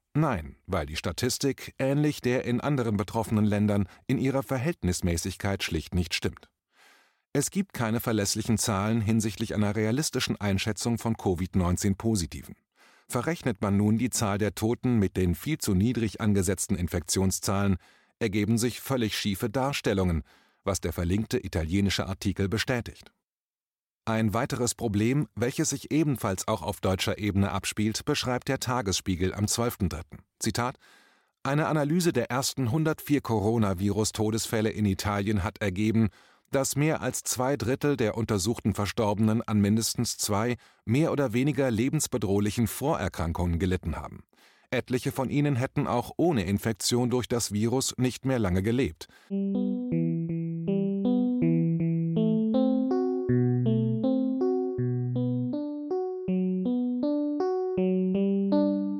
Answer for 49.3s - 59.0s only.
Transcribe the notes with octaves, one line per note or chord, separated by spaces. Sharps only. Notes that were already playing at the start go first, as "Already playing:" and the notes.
Already playing: G3
B3
E3
E3
G3
B3
E3
E3
A3
C4
F#4
B2
A3
C4
F#4
B2
B3
D4
F#4
F#3
B3
D4
F#4
F#3
G3
D4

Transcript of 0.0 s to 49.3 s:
Nein, weil die Statistik, ähnlich der in anderen betroffenen Ländern, in ihrer Verhältnismäßigkeit schlicht nicht stimmt. Es gibt keine verlässlichen Zahlen hinsichtlich einer realistischen Einschätzung von Covid-19-Positiven. Verrechnet man nun die Zahl der Toten mit den viel zu niedrig angesetzten Infektionszahlen, ergeben sich völlig schiefe Darstellungen, was der verlinkte italienische Artikel bestätigt. Ein weiteres Problem, welches sich ebenfalls auch auf deutscher Ebene abspielt, beschreibt der Tagesspiegel am 12.3. Zitat Eine Analyse der ersten 104 Coronavirus-Todesfälle in Italien hat ergeben, dass mehr als zwei Drittel der untersuchten Verstorbenen an mindestens zwei mehr oder weniger lebensbedrohlichen Vorerkrankungen gelitten haben. Etliche von ihnen hätten auch ohne Infektion durch das Virus nicht mehr lange gelebt.